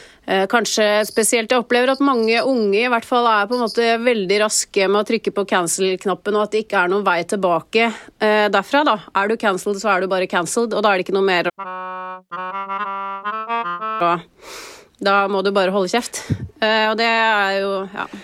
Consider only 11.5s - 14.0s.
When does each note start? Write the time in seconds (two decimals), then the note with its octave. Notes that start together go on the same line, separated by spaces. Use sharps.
11.59 G3
11.64 F#3
12.32 F3
12.37 F#3
12.52 G3
12.68 G3
12.79 G#3
12.85 G3
13.24 G#3
13.32 A3
13.48 A#3
13.64 F3
13.80 A3